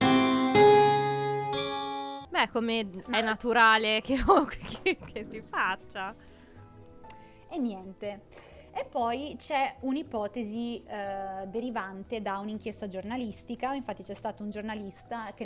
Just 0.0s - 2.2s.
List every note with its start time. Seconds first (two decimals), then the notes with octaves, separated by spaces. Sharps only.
0.01 C4 E4 F#4 G4
0.55 C#3 G#4
1.53 C#4 D6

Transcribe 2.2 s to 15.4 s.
Beh, come è naturale che, che- che si faccia. E niente. E poi c'è un'ipotesi eh, derivante da un'inchiesta giornalistica, infatti c'è stato un giornalista che